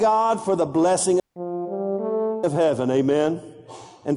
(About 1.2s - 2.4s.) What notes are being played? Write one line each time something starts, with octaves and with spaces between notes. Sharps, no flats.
F3
G3
A3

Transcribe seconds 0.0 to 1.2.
God for the blessing